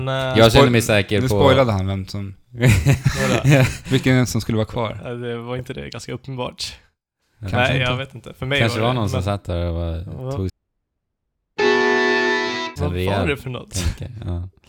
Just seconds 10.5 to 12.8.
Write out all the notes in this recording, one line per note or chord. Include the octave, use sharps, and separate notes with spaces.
B3 E4 F#4 G#4 A4 A5